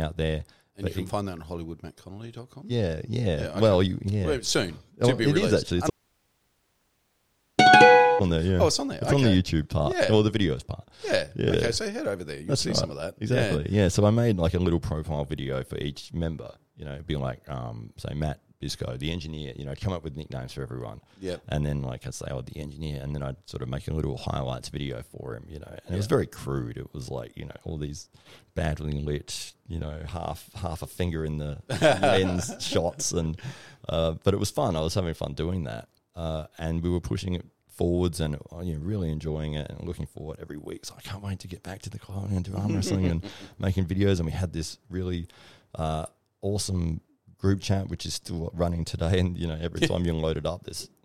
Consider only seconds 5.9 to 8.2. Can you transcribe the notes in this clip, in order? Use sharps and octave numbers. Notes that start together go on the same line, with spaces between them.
F#5
C#6
G#5
B4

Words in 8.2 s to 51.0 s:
on there. Yeah. Oh, it's on there. It's on the YouTube part. Yeah. Or the videos part. Yeah. Yeah. Okay, so head over there. You'll That's see right. some of that. Exactly. Yeah. So I made like a little profile video for each member. You know, being like, um, say Matt Bisco, the engineer. You know, I'd come up with nicknames for everyone. Yep. And then like I'd say, oh, the engineer, and then I'd sort of make a little highlights video for him. You know, and it was very crude. It was like you know all these badly lit, you know, half half a finger in the lens shots, and uh, but it was fun. I was having fun doing that, uh, and we were pushing it forwards and uh, you know, really enjoying it and looking forward every week. So I can't wait to get back to the club and do arm wrestling and making videos. And we had this really uh, awesome group chat, which is still running today. And you know, every time you load it up, there's